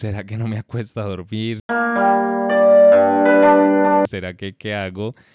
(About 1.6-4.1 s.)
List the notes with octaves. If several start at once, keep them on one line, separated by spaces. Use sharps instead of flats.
A#3
G3
D5
G2
B4
D4
D4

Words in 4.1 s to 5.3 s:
¿Será que qué hago?